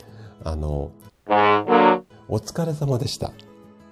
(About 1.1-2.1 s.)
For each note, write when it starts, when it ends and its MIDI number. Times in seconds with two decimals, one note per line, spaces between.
1.30 1.55 44
1.67 1.92 50
1.67 1.92 54
1.67 1.92 58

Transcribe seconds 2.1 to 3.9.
お疲れ様でした。